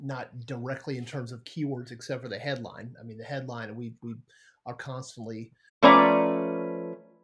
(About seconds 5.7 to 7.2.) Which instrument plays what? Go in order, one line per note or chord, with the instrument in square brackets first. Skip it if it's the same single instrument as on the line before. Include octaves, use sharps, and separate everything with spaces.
[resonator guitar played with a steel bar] F3 A3 C#4 B4 D5 A#5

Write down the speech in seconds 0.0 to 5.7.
not directly in terms of keywords except for the headline. I mean the headline we we are constantly